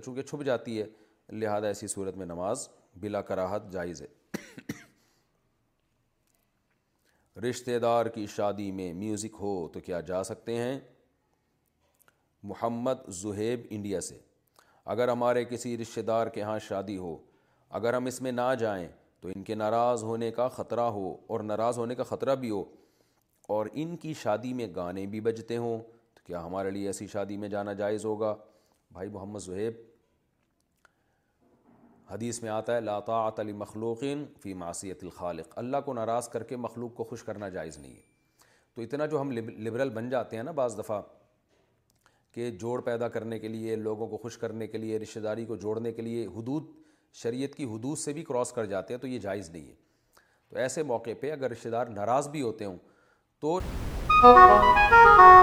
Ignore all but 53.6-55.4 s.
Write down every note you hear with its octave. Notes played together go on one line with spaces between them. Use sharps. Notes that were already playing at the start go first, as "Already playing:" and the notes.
D#6
B3
F#4
G#3
B5
G#5
A#4
G#4
F#4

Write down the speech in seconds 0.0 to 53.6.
چونکہ چھپ جاتی ہے لہذا ایسی صورت میں نماز بلا کراہت جائز ہے رشتہ دار کی شادی میں میوزک ہو تو کیا جا سکتے ہیں محمد زہیب انڈیا سے اگر ہمارے کسی رشتہ دار کے ہاں شادی ہو اگر ہم اس میں نہ جائیں تو ان کے ناراض ہونے کا خطرہ ہو اور ناراض ہونے کا خطرہ بھی ہو اور ان کی شادی میں گانے بھی بجتے ہوں تو کیا ہمارے لیے ایسی شادی میں جانا جائز ہوگا بھائی محمد زہیب حدیث میں آتا ہے علی مخلوقین فی معصیت الخالق اللہ کو ناراض کر کے مخلوق کو خوش کرنا جائز نہیں ہے تو اتنا جو ہم لبرل بن جاتے ہیں نا بعض دفعہ کہ جوڑ پیدا کرنے کے لیے لوگوں کو خوش کرنے کے لیے رشتہ داری کو جوڑنے کے لیے حدود شریعت کی حدود سے بھی کراس کر جاتے ہیں تو یہ جائز نہیں ہے تو ایسے موقع پہ اگر رشتہ دار ناراض بھی ہوتے ہوں تو